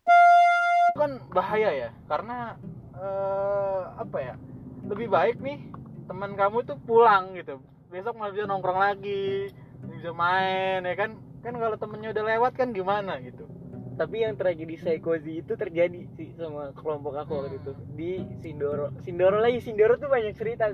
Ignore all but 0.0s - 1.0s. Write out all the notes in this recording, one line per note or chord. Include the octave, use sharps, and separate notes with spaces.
F5